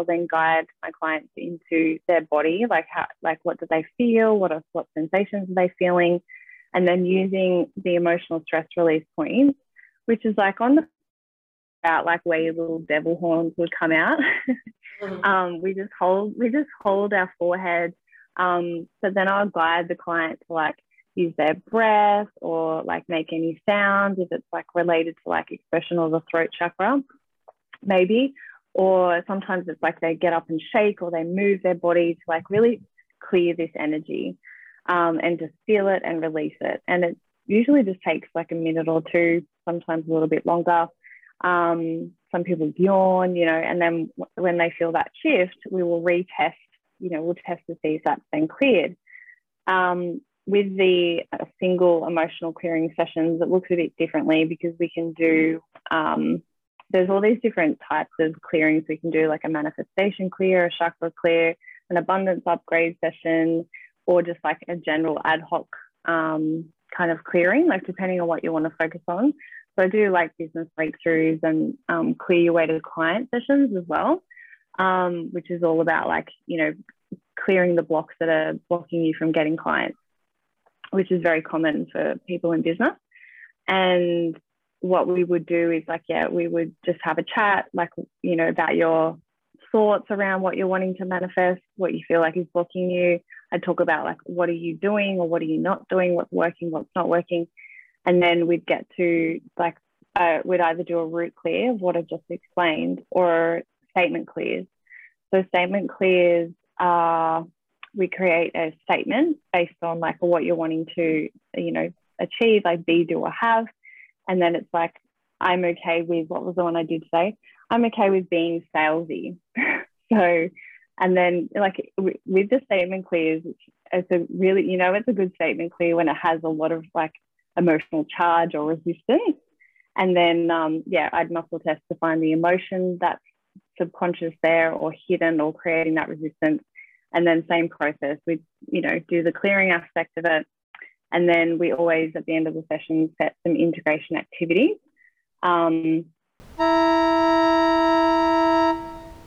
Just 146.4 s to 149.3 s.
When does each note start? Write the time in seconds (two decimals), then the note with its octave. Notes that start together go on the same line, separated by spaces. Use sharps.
146.59 E4 A#5